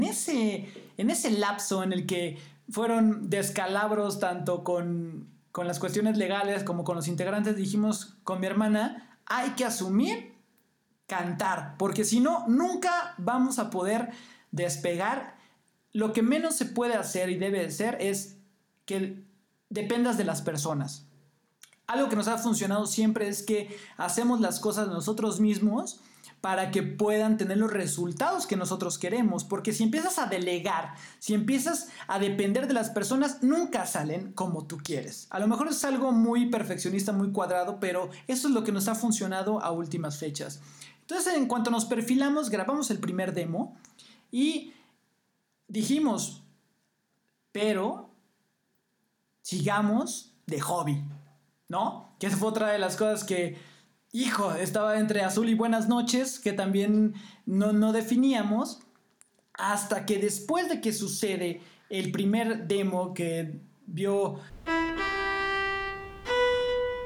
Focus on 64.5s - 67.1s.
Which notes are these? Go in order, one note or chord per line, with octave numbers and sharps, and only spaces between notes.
E4
G4
B4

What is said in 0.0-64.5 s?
ese, en ese lapso en el que fueron descalabros tanto con, con las cuestiones legales como con los integrantes, dijimos con mi hermana, hay que asumir cantar, porque si no, nunca vamos a poder despegar. Lo que menos se puede hacer y debe de ser es que dependas de las personas. Algo que nos ha funcionado siempre es que hacemos las cosas nosotros mismos para que puedan tener los resultados que nosotros queremos. Porque si empiezas a delegar, si empiezas a depender de las personas, nunca salen como tú quieres. A lo mejor es algo muy perfeccionista, muy cuadrado, pero eso es lo que nos ha funcionado a últimas fechas. Entonces, en cuanto nos perfilamos, grabamos el primer demo y dijimos, pero sigamos de hobby, ¿no? Que esa fue otra de las cosas que hijo, estaba entre azul y buenas noches, que también no, definíamos, hasta que después de que sucede el primer demo que vio